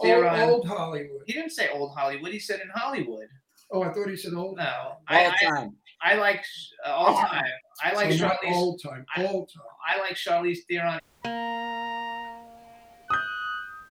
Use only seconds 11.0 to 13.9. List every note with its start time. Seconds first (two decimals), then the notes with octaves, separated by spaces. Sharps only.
11.24 A#3 A#5
13.10 D#6 F#6 G6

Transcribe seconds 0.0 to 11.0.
Theron. old Hollywood. He didn't say old Hollywood. He said in Hollywood. Oh, I thought he said old. No, I, All I, time. I like uh, all time. I like So not Charlize. old time. I- Old time. I like Charlize Theron,